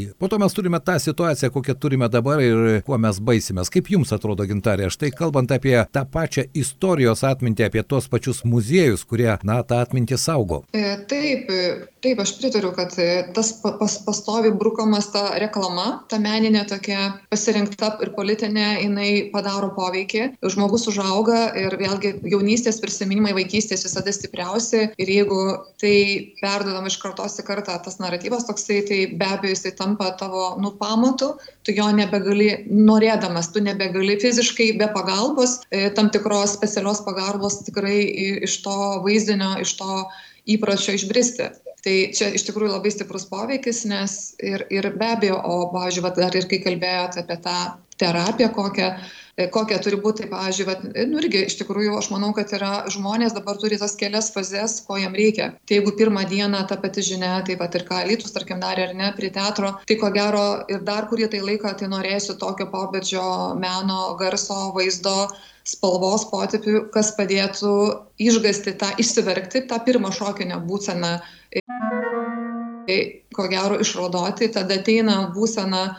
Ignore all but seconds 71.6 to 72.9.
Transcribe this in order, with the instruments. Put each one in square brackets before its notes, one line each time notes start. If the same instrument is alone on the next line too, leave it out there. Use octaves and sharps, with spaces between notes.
[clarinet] B3
A3
B4
A#4
A#3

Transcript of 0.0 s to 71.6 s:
Po to mes turime tą situaciją kokią turime dabar ir kuo mes baisimės. Kaip jums atrodo gintare štai kalbant apie tą pačią istorijos atmintį apie tuos pačius muziejus kurie na tą atmintį saugo? Taip taip aš pritariu kad tas pas pastoviai brukamas ta reklama ta meninė tokia pasirinkta ir politinė jinai padaro poveikį. Žmogus užauga ir vėlgi jaunystės prisiminimai vaikystės visada stipriausi ir jeigu tai perduodama iš kartos į kartą tas naratyvas toksai tai be abejo jisai tampa tavo nu pamatu. Tu jo nebegali norėdamas tu nebegali fiziškai be pagalbos tam tikros specialios pagalbos tikrai iš to vaizdinio iš to įpročio išbristi. Tai čia iš tikrųjų labai stiprus poveikis nes ir ir be abejo o pavyzdžiui dar ir kai kalbėjot apie tą terapiją kokią kokia turi būt. Tai pavyzdžiui vat nu irgi iš tikrųjų aš manau kad yra žmonės dabar turi tas kelias fazes ko jiem reikia. Tai jeigu pirmą dieną ta pati žinia tai vat ir ką alytus tarkim darė ar ne prie teatro tai ko gero ir dar kurį tai laiką tai norėsiu tokio pobūdžio meno garso vaizdo spalvos potėpių kas padėtų išgąstį tą išsiverkti tą pirmą šokinę būseną